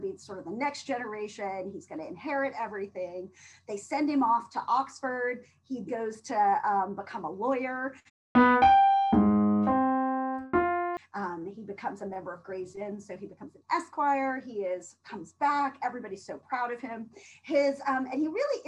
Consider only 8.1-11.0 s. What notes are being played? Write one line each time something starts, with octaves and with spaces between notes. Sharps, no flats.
B3
G5
G#2
C4
F4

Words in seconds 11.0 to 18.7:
um, he becomes a member of gray's inn so he becomes an esquire he is comes back everybody's so proud of him. His um, and he really